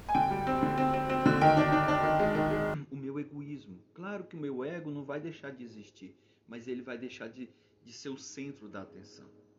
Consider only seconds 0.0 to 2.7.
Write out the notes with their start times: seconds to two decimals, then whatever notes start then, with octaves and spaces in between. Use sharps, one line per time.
0.09 G#5
0.15 D3 G5
0.31 G3
0.47 C4
0.63 D3
0.77 C4
0.93 C4
1.09 C4
1.26 D3
1.41 D#3 G5
1.57 D4
1.72 D4
1.88 D4
2.03 D#3
2.20 G#3
2.35 D#3
2.51 G#3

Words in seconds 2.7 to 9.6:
o meu egoísmo. Claro que o meu ego não vai deixar de existir, mas ele vai deixar de, de ser o centro da atenção.